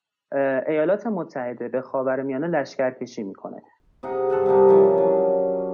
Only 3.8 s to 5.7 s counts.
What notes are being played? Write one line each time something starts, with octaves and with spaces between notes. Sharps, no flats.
C3 D#4 G#4 F#5
G2 A4 F#5 G#5
C3 G3 A#3 D#4
E3 F3 C#4 D4
F#3